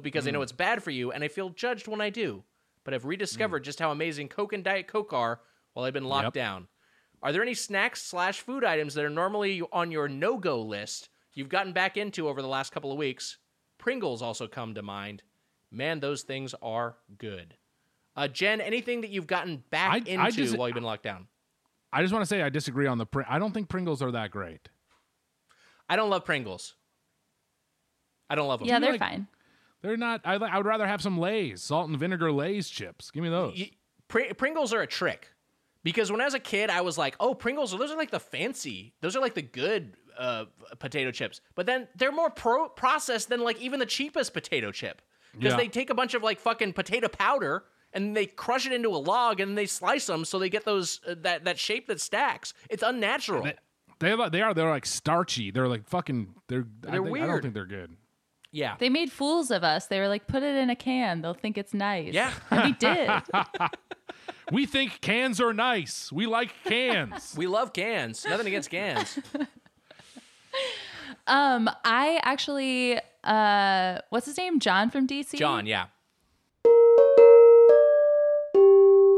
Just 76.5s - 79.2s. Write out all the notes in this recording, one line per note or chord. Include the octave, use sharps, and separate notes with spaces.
A#4
C#5
A#4
D5
G4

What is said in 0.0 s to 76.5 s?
because I know it's bad for you and I feel judged when I do. But I've rediscovered just how amazing Coke and Diet Coke are while I've been locked Yep. down. Are there any snacks slash food items that are normally on your no go list you've gotten back into over the last couple of weeks? Pringles also come to mind. Man, those things are good. Uh, Jen, anything that you've gotten back I- into I just- while you've been locked down? I just want to say I disagree on the. Pr- I don't think Pringles are that great. I don't love Pringles. I don't love them. Yeah, they're like- fine. They're not. I, I would rather have some Lay's, salt and vinegar Lay's chips. Give me those. Pr- Pringles are a trick because when I was a kid, I was like, "Oh, Pringles! Those are like the fancy. Those are like the good uh, potato chips." But then they're more pro- processed than like even the cheapest potato chip because Yeah. they take a bunch of like fucking potato powder and they crush it into a log and they slice them so they get those uh, that that shape that stacks. It's unnatural. They, they, they are. They're like starchy. They're like fucking. They're. I, They're think, I don't think they're good. Yeah. They made fools of us. They were like, put it in a can. They'll think it's nice. Yeah. And we did. We think cans are nice. We like cans. we love cans. Nothing against cans. Um, I actually, uh, what's his name? John from DC? John, yeah.